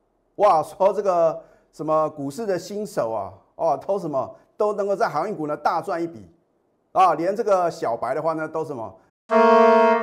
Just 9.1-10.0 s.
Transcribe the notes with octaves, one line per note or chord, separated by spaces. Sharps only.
A3 A#3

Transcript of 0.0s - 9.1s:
哇，说这个什么股市的新手啊，哦，偷什么都能够在航运股呢大赚一笔啊，连这个小白的话呢，都什么